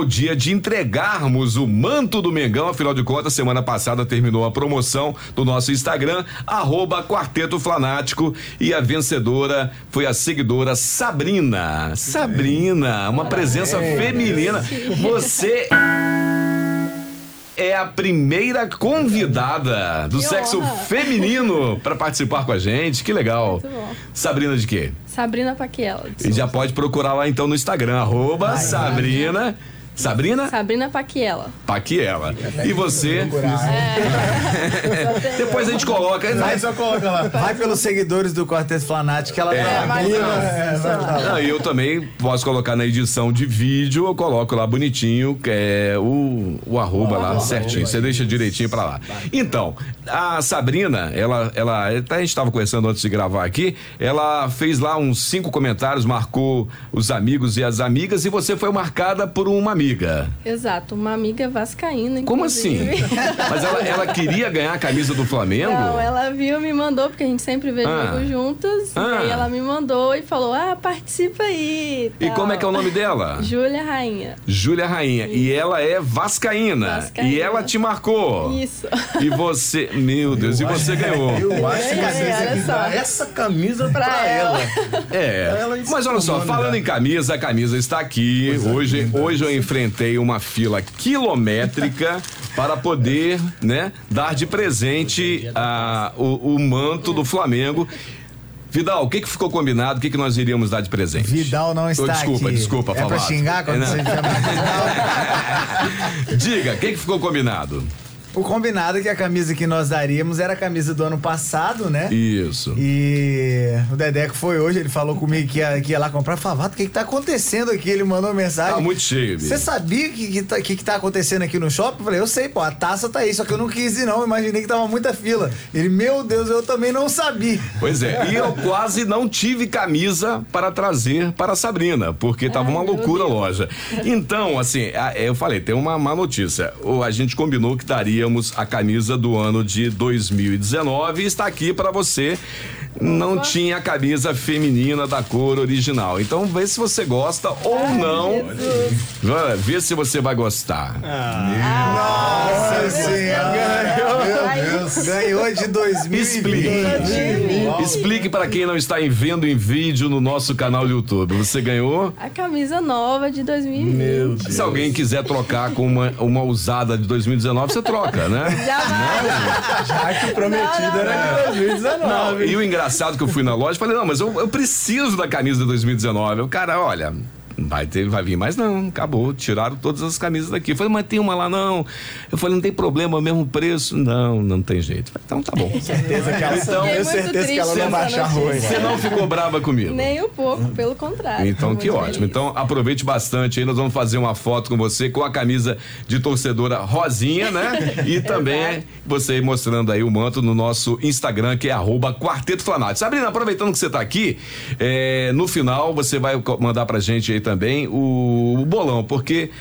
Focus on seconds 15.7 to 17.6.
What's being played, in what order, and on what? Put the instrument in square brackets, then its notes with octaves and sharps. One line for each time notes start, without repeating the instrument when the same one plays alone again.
[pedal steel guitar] E3 C#4 F#6